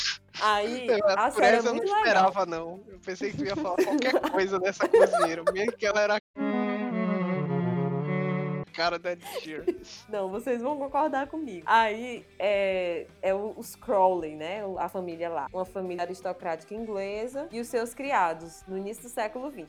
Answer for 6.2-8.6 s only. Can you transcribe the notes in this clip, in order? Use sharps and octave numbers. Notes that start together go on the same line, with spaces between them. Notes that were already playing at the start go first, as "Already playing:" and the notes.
G#3 C#4
B3
B3
B3
F#3 A3
G#3
F3
D3
C#3 F3
B2
C#3
C#3
D3 F#3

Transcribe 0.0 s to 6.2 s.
Aí, a Por série é essa eu não muito legal. esperava, não. Eu pensei que tu ia falar qualquer coisa dessa cozinheira, mesmo que ela era a